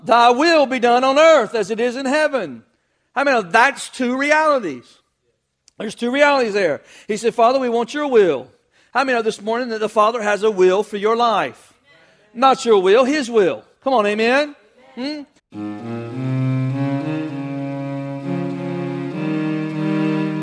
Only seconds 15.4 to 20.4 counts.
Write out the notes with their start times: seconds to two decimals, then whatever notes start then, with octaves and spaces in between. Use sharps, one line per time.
15.54 G#2
15.83 A#2
16.14 C3
16.73 C#3
17.04 D#3
17.34 C#3
18.24 C#3 F3
18.54 C#3 F3
19.15 D#3 G3
19.74 D#3 G3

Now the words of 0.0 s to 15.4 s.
Thy will be done on earth as it is in heaven. I mean, that's two realities. There's two realities there. He said, Father, we want your will. How many know this morning that the Father has a will for your life? Not your will, His will. Come on, amen? Hmm?